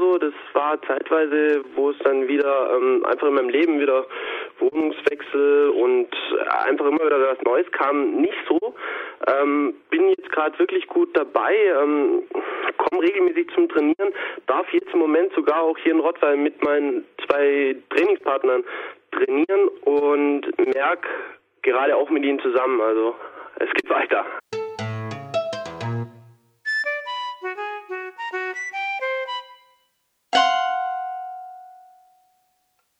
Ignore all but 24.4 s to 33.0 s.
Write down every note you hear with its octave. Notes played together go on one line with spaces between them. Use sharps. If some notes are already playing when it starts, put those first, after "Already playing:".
A4
A2
C#3
E5
C5
E2
A#2
A6
D5
B5
F#4
G#4
F#4
A#5
F#4
B6
G5
C5
B5
F5 F#5 C6